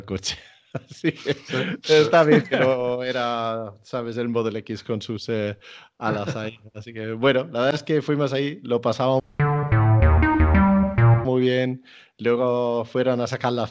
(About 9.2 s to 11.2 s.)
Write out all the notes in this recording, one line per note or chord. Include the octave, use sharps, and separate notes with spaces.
D3
A2
D#2
D#4
D#2
G3
A#2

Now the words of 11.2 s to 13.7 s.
muy bien. Luego fueron a sacar las